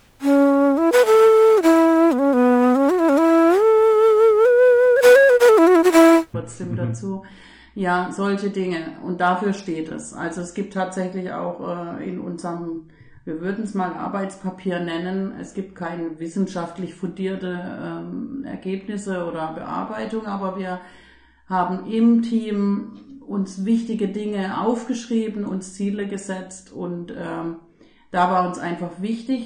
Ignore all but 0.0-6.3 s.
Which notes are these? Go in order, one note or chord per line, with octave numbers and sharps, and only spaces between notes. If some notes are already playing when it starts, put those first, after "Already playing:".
C#4
E4
B4
A4
F#4
E4
B3
C#4
B3
C#4
F#4
E4
C#4
E4
A4
B4
C#5
B4
C#5
B4
B4
A4
E4
F#4
E4
F#4
E4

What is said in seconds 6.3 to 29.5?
trotzdem mhm. dazu. Ja, solche Dinge. Und dafür steht es. Also es gibt tatsächlich auch äh, in unserem wir würden es mal Arbeitspapier nennen. Es gibt keine wissenschaftlich fundierte ähm, Ergebnisse oder Bearbeitung, aber wir haben im Team uns wichtige Dinge aufgeschrieben, uns Ziele gesetzt und ähm, da war uns einfach wichtig,